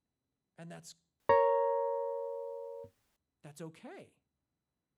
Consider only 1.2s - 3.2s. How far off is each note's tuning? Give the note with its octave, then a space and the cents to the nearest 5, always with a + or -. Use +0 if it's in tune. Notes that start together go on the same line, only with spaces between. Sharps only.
A#4 +0 C#5 +0 A#5 +0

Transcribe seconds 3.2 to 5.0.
that's okay.